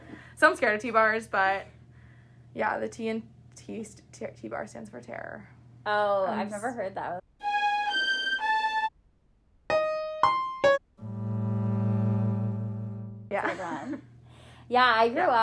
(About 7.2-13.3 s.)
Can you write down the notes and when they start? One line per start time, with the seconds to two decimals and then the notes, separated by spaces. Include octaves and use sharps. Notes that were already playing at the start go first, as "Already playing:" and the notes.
7.44 G#5
7.91 G6
8.41 A5
9.70 D#5
10.23 C6
10.64 C#5
11.02 A2 G3